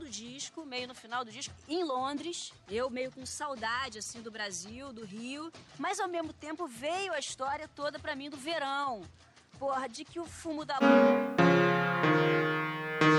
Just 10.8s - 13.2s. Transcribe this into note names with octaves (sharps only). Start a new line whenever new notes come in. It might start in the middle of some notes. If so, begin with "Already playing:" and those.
Already playing: G#3 A#3 B3 C#4
C#3 F3
D#3
D#3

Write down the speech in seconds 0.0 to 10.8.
do disco, meio no final do disco, em Londres. Eu meio com saudade assim do Brasil, do Rio, mas ao mesmo tempo veio a história toda pra mim do verão. Porra, de que o fumo da